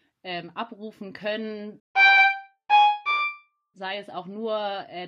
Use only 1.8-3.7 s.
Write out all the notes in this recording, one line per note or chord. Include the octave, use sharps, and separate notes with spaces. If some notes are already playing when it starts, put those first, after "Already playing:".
G5
G#5
D6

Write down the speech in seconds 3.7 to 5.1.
sei es auch nur äh,